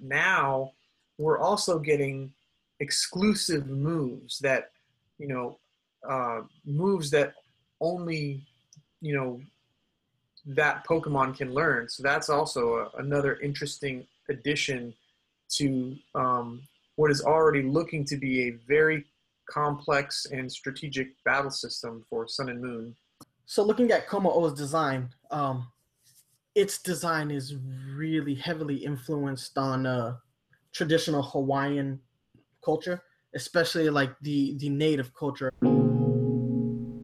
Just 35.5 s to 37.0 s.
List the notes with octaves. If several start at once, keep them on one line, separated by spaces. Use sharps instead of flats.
B2 D3 A#3 C4 G#4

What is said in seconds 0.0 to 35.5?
now we're also getting exclusive moves that you know uh, moves that only you know that Pokemon can learn. So that's also a, another interesting addition to um, what is already looking to be a very complex and strategic battle system for Sun and Moon. So looking at Kommo-o's design, um, its design is really heavily influenced on uh, traditional Hawaiian culture, especially like the the native culture